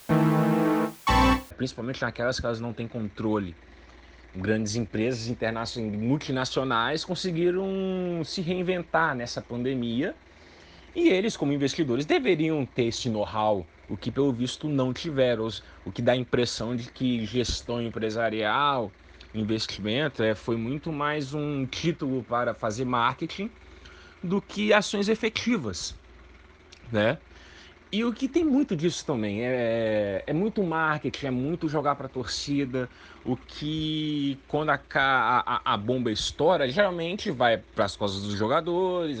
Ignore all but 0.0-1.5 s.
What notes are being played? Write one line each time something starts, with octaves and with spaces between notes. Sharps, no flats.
D#3 E3 A3
A#1 G2 C4 A5 B5 C#6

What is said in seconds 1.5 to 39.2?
principalmente naquelas que elas não têm controle grandes empresas internacionais, multinacionais conseguiram se reinventar nessa pandemia e eles, como investidores, deveriam ter esse know-how, o que pelo visto não tiveram, o que dá a impressão de que gestão empresarial, investimento, é, foi muito mais um título para fazer marketing do que ações efetivas, né? E o que tem muito disso também é, é muito marketing, é muito jogar para a torcida. O que, quando a, a, a bomba estoura, geralmente vai para as costas dos jogadores,